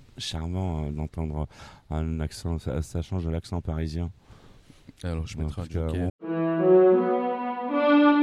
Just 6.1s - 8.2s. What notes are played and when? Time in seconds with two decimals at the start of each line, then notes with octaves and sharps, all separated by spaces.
6.24 E3
6.61 F#3
6.98 B3
7.72 D4